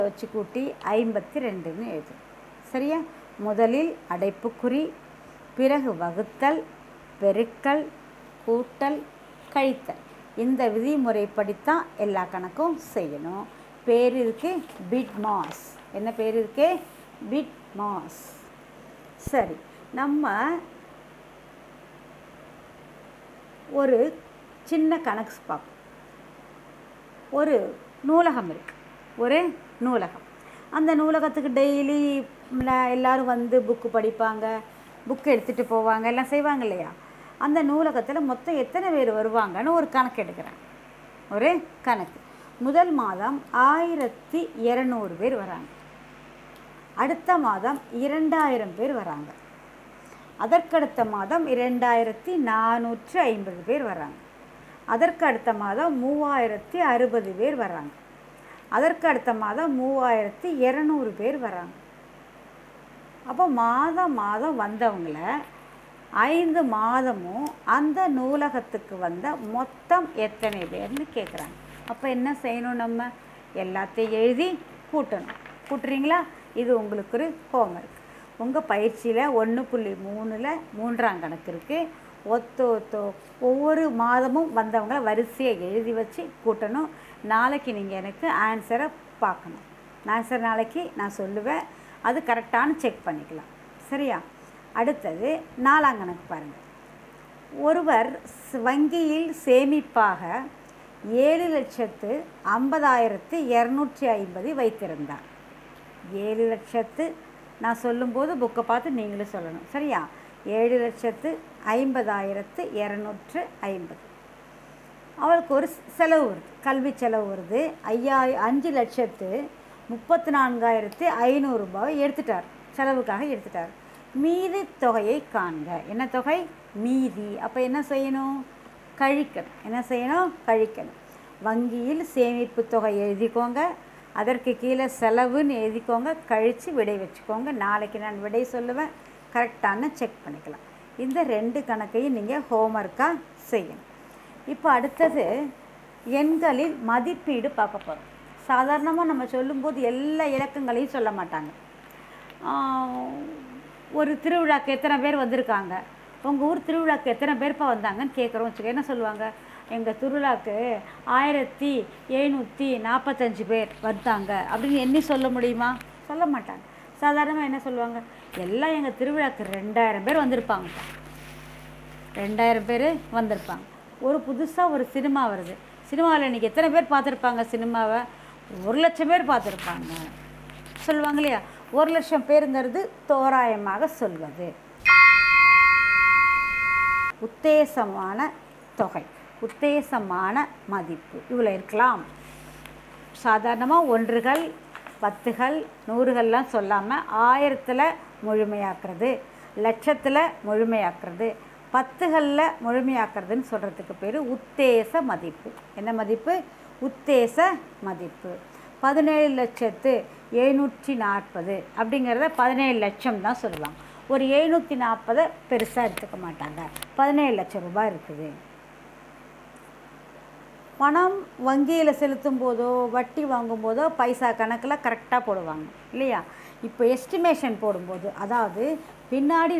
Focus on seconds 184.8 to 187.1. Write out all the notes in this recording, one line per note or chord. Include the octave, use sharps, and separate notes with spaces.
C#6 F6 A#6 C7 D#7